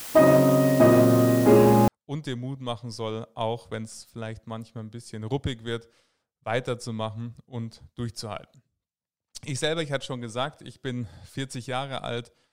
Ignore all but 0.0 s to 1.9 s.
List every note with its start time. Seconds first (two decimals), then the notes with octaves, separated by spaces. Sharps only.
0.15 C#3 F#3 C4 D#4 D#5
0.80 A#2 F#3 C4 D#5
1.46 A#2 G#3 C#4 G#4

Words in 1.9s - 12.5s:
und dir Mut machen soll, auch wenn es vielleicht manchmal ein bisschen ruppig wird weiterzumachen und durchzuhalten. Ich selber, ich hatte schon gesagt, ich bin 40 Jahre alt